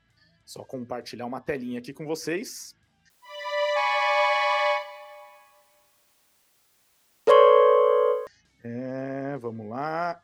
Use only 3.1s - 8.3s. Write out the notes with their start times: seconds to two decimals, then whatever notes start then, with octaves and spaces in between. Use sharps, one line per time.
3.21 D5 B5
3.76 G#5 C#6
7.27 A4 B4 C#5 D5 C6 C#6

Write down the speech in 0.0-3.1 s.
Só compartilhar uma telinha aqui com vocês.